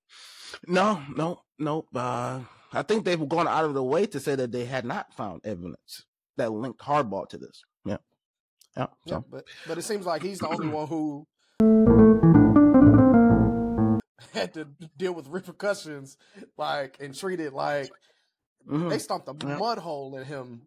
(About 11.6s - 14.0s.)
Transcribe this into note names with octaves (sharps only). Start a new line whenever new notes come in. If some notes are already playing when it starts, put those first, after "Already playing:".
Already playing: A3
A#1 A2 A#3
A3
E3
A#1 A2 D4
D4
C4
A#1 D4
A2
D4
C4
A#3
A#1 A2
A2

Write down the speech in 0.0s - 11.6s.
No, no, no. Uh, I think they've gone out of the way to say that they had not found evidence that linked Harbaugh to this. Yeah. Yeah, so. yeah, but but it seems like he's the only one who